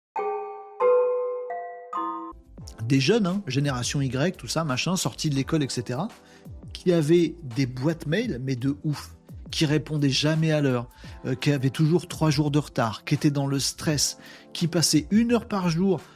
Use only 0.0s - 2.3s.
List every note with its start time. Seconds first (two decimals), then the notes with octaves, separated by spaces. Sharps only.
0.16 G#4 G5 A5
0.80 G4 A4 B4 A5 C6
1.50 F5
1.93 E4 C6 D#6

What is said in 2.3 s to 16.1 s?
des jeunes, hein, génération Y, tout ça, machin, sortis de l'école, etc., qui avaient des boîtes mail, mais de ouf, qui répondaient jamais à l'heure, euh, qui avaient toujours trois jours de retard, qui étaient dans le stress, qui passaient une heure par jour